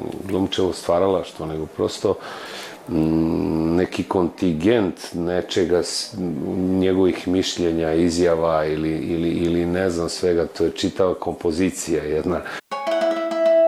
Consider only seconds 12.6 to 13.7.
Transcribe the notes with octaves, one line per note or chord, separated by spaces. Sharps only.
C#5 G#5
E4 F#5
E4
E5
E4
E4 E5
E4